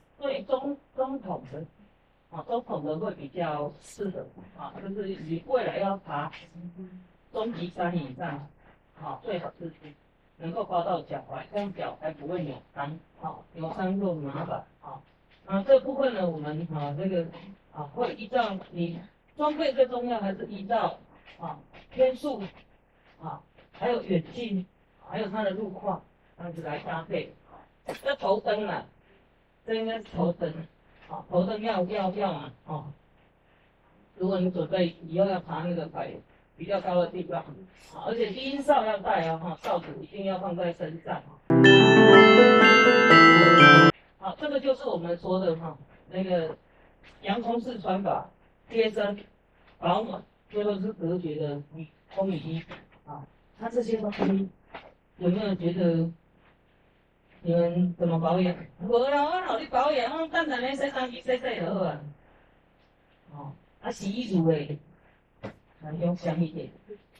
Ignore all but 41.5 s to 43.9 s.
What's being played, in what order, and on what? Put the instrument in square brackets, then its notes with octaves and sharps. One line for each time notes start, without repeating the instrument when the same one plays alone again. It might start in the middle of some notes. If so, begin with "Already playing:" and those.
Already playing: [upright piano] C3 E3
[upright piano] G3 [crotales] A6 E7 G7
[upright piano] A3
A3
G3
[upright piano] A3 [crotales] E6 A6 C7
[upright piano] B3
[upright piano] A3 [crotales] G6 C7 F7
[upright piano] B3
[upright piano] E3 [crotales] E6 B6 F7
[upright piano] F3
E3
[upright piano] D3 [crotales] G6 D7 G7
[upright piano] E3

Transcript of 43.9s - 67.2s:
好，这个就是我们说的哈，那个洋葱式穿法，贴身、保暖，最后是隔绝的风雨衣，啊，它这些东西。有没有觉得你们怎么保养？我啦，我好你保养，我等下咧洗衫机洗洗好啊。哦，啊洗衣乳诶，用香一点，